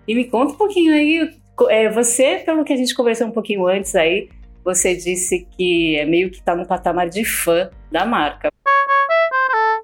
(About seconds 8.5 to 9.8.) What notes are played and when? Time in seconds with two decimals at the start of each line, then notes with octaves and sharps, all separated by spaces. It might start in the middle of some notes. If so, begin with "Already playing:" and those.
8.66 C#5
8.88 C#5
9.10 E5
9.32 C5
9.49 C5
9.53 A4